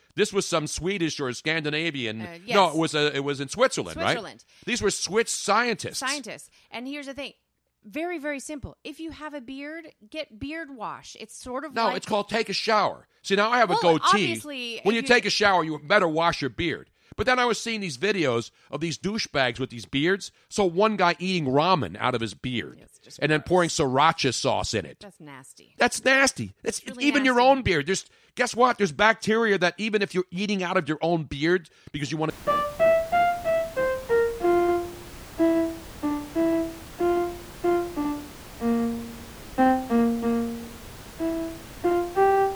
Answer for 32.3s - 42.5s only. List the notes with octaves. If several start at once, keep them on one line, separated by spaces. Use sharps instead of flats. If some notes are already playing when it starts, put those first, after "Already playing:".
D5
E5
F5
E5
C5
A#4
F4
E4
D4
E4
F4
F4
D4
A#3
C4
A#3
A#3
E4
F4
G4